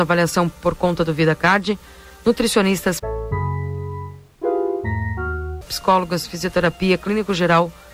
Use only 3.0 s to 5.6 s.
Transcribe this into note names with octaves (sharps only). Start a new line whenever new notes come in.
A1 A4 C#5 E5
F#2 C#3 G#4 B5 B6
E4 F4 G4 G#4 B4 F5
E2 G#2 A3 A#5 A#6 B6
D#2 F#4 F#5 F6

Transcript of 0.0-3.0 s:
avaliação por conta do Vida Card. Nutricionistas,